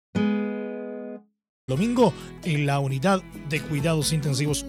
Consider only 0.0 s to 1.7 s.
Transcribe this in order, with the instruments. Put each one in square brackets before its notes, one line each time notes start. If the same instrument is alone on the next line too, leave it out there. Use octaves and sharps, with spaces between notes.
[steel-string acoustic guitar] G#3 B3